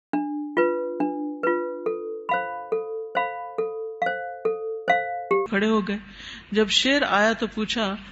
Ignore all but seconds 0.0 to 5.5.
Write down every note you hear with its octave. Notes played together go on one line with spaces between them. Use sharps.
D4
F4 B4
D4
F4 B4
A4
C5 F5 B5
A4
C5 F5 B5
A4
C5 F5
A4
C5 F5
G4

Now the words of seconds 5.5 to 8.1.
کھڑے ہو گئے۔ جب شیر آیا تو پوچھا